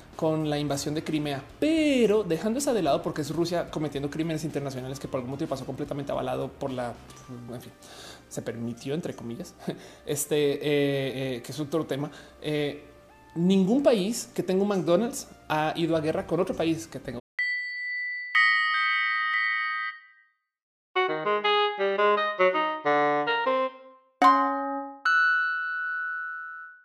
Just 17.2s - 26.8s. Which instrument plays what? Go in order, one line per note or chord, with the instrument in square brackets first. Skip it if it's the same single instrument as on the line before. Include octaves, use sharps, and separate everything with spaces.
[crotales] B6
D#6 A#6 B6 C#7 G7
G6
B6
[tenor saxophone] F#4
D#3
G#3
G#4
G3
G#3
D#5
F#3
D#4
D3
A#4
C4
[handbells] C#4 [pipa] F#5 C6
[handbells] E6 F#6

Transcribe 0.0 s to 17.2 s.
con la invasión de Crimea, pero dejando esa de lado porque es Rusia cometiendo crímenes internacionales que por algún motivo pasó completamente avalado por la, en fin, se permitió entre comillas, este eh, eh, que es otro tema. Eh, ningún país que tenga un McDonald's ha ido a guerra con otro país que tenga